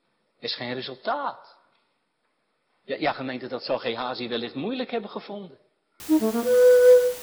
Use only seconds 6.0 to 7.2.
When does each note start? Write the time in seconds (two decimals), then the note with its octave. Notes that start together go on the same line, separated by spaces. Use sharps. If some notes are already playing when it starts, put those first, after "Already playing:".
6.09 D#4
6.21 A3
6.32 A#3
6.44 B4